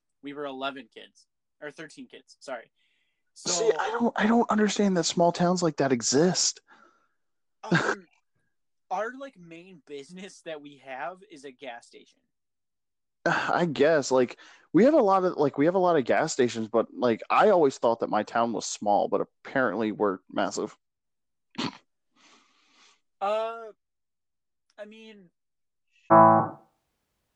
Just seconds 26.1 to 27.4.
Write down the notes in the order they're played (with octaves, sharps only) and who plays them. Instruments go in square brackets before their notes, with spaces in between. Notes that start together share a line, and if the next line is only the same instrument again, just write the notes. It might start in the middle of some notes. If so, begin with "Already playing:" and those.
Already playing: [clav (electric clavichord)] A2 E3